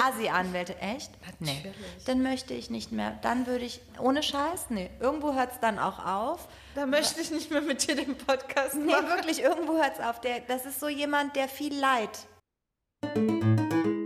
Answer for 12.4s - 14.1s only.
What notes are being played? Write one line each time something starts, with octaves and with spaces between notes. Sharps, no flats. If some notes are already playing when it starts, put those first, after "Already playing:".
D4
A3
E4
A2
D#4
E3
G#3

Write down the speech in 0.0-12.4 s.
Assi-Anwälte. Echt? Nee. Natürlich. Dann möchte ich nicht mehr. Dann würde ich, ohne Scheiß, nee. Irgendwo hört es dann auch auf. Da möchte ich nicht mehr mit dir den Podcast Nee, machen. wirklich, irgendwo hört es auf. Der, das ist so jemand, der viel Leid